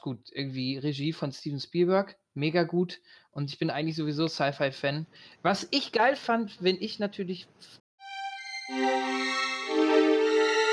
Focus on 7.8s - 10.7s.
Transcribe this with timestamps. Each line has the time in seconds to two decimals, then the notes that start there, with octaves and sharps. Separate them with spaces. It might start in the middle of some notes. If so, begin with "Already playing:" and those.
7.98 G5
8.31 C7
8.67 C4 G4 G5 A#5 B6
8.97 C#6 E6 A#6 C7
9.60 D#4 G4 A4
10.16 A4 F6 A#6 B6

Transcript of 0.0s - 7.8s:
Gut, irgendwie Regie von Steven Spielberg, mega gut. Und ich bin eigentlich sowieso Sci-Fi-Fan. Was ich geil fand, wenn ich natürlich